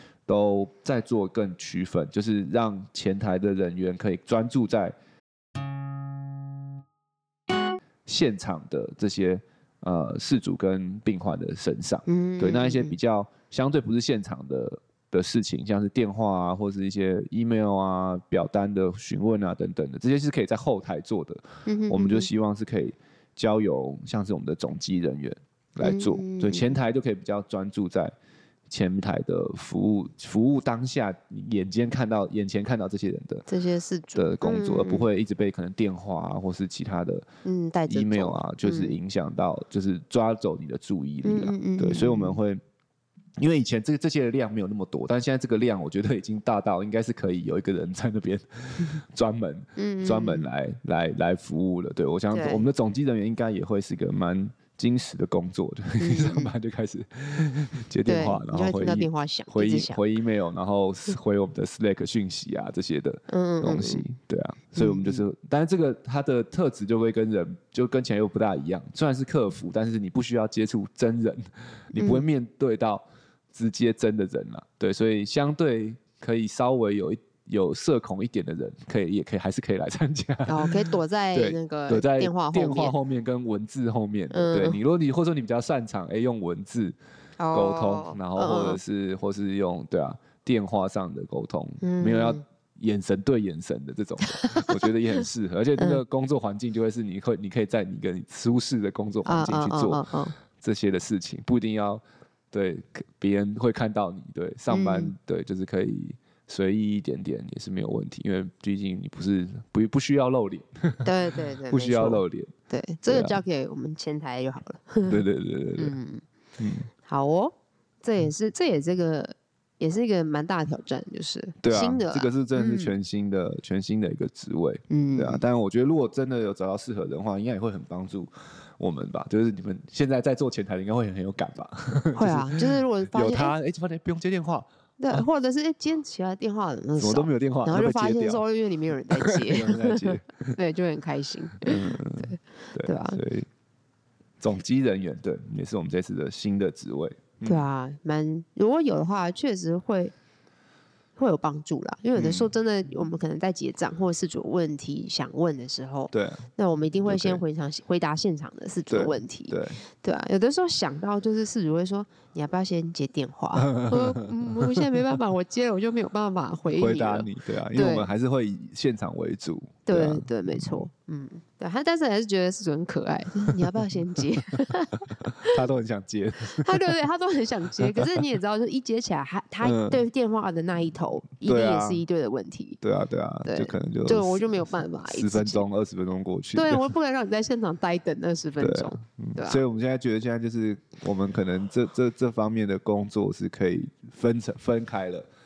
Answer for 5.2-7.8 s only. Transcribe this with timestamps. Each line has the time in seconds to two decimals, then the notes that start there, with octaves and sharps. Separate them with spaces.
5.55 C#3
7.49 G#3 B3 F#4 G#4